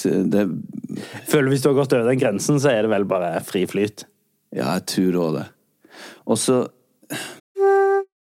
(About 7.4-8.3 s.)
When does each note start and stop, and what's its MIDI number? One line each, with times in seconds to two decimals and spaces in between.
7.57 7.98 67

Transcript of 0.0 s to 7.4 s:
Det, Føler Hvis du har gått over den grensen, så er det vel bare fri flyt? Ja, jeg tror òg det. Og så